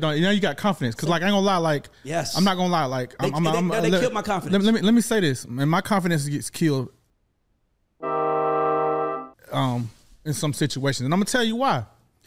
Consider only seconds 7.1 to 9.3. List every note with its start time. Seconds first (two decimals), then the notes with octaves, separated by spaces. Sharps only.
8.03 D#3 C4 G4 E5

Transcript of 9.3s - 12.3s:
um, in some situations, and I'm gonna tell you why.